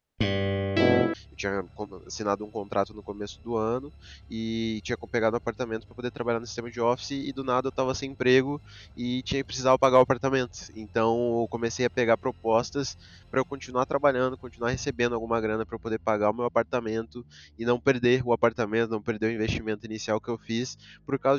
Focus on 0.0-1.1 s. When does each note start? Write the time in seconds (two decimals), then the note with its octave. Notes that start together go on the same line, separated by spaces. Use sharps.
0.20 G2
0.77 F1 B2 E4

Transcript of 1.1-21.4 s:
Eu tinha assinado um contrato no começo do ano e tinha pegado um apartamento para poder trabalhar no sistema de office e do nada eu tava sem emprego e tinha que precisar pagar o apartamento. Então eu comecei a pegar propostas para eu continuar trabalhando, continuar recebendo alguma grana para poder pagar o meu apartamento e não perder o apartamento, não perder o investimento inicial que eu fiz por causa